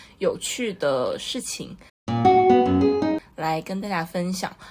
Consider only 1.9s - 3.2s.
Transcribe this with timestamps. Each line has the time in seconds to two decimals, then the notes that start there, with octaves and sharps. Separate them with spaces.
2.08 A#2
2.25 F#4
2.50 B3
2.66 F#2
2.81 G#4
3.02 D#4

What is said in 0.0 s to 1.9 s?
有趣的事情